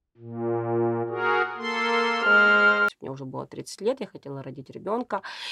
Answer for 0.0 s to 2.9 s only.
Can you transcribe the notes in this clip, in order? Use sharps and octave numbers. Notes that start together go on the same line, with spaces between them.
A#2
F#4 G#4 A#4
A#3 A4 C6
G#3 C5 F6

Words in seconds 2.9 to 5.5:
есть мне уже было 30 лет, я хотела родить ребенка.